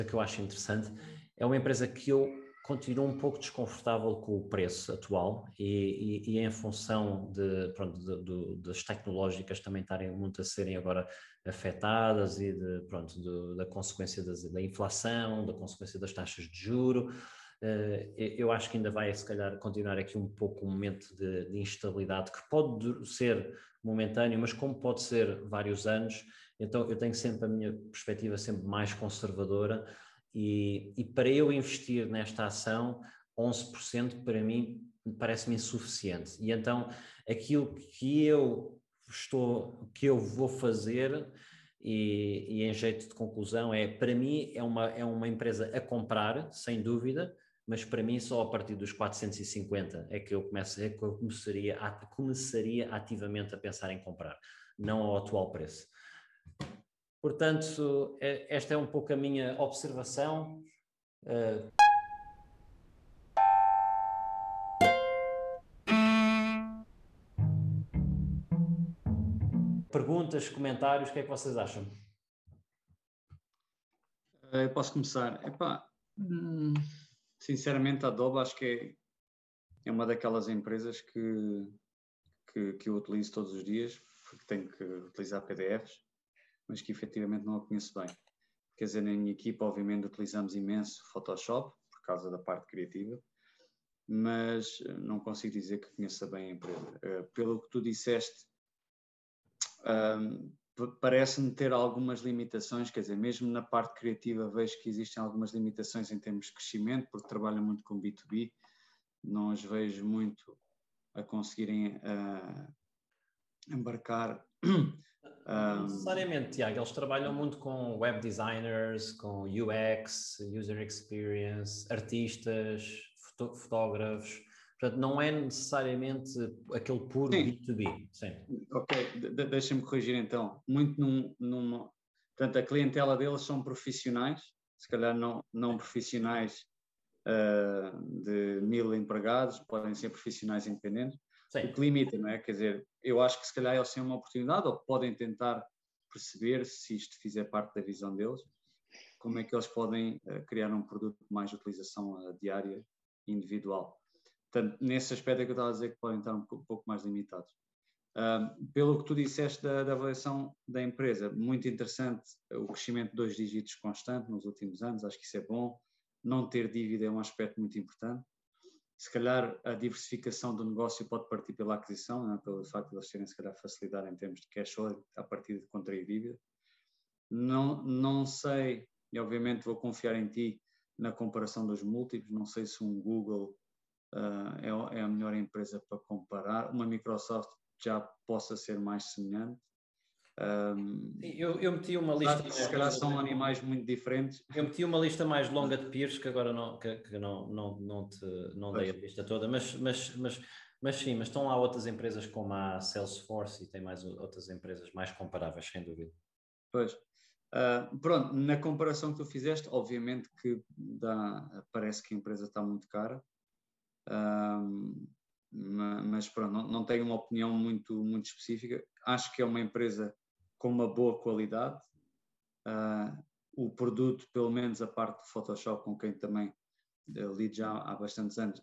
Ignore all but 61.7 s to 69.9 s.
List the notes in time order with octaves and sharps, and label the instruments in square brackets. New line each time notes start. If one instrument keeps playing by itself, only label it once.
[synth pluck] G#5
[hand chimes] E5 G5 A5
[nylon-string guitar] C5 F5
[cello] A3
[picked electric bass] G#2 B2 D3 D#3
A#1 D#2 D3 F#3
E3 F3
E2 G2 G#3 A3
E2 G#2 C#3
C#3 E3 F3 A#3